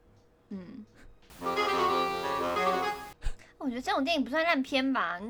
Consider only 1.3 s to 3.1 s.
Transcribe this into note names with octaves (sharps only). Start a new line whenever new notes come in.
F2
G4
F2 G#4
G4
F2
F#4
F2 G4
F2
C#3
F2
F#3 G#4
G4
F2 F#4
G#4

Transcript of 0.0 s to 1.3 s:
嗯，